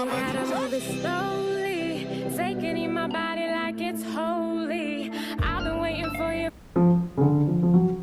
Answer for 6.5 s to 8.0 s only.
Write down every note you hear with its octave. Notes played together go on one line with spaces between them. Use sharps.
F3
C#3
D3
F3
F3
F#3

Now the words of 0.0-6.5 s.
You gotta move it slowly, taking in my body you